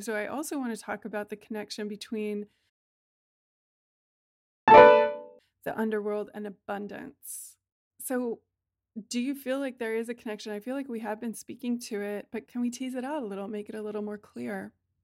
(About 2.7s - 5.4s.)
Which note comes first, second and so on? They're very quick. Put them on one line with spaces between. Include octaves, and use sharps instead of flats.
A5 A4 D5 B4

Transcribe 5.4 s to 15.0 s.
the underworld and abundance. So do you feel like there is a connection? I feel like we have been speaking to it, but can we tease it out a little, make it a little more clear?